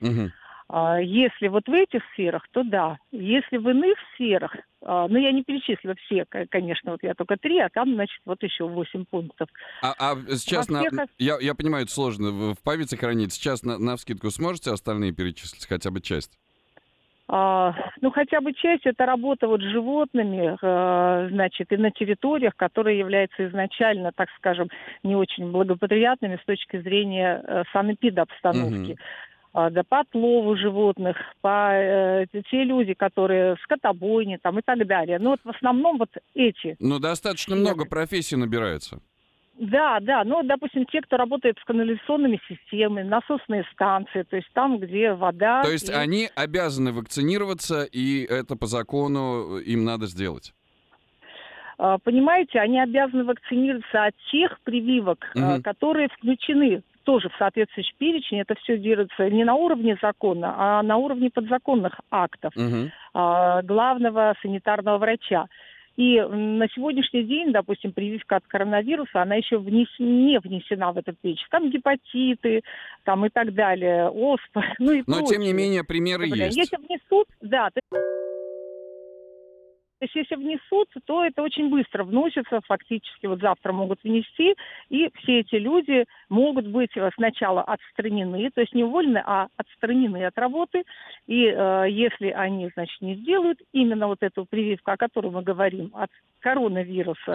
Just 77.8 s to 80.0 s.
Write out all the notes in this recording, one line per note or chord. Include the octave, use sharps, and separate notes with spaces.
F#4 C5 D5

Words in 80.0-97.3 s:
есть если внесут, то это очень быстро вносится, фактически вот завтра могут внести, и все эти люди могут быть э, сначала отстранены, то есть не уволены, а отстранены от работы, и э, если они, значит, не сделают именно вот эту прививку, о которой мы говорим, от коронавируса,